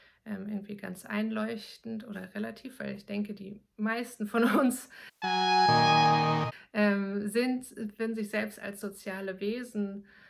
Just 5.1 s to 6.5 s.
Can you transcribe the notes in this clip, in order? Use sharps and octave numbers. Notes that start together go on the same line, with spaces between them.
F#3 G#5
A#2 D#3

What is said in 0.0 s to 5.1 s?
ähm, irgendwie ganz einleuchtend oder relativ, weil ich denke, die meisten von uns